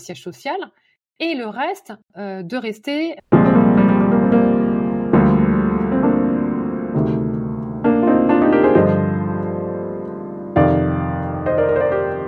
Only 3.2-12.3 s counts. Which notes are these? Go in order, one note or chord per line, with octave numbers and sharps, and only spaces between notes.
C2 A#2 F3 G#3 C4
C4
G3 A#3
G3
G3
G3
A#3
C4
G3 A#3
D2 D3 F3 G3 A#3
C4
A#3 D4
D2 C3 D#3
A#3 D4
F4
C4 D#4
D4 F4
D#4 G4
G4 A#4
G#4 C5
G2 D3 F3 C5 D#5
F2 C3 D#3 D5 F5
C5 D#5
A#4 D5
A#4 D5
C5
A#4 D5
G4 A#4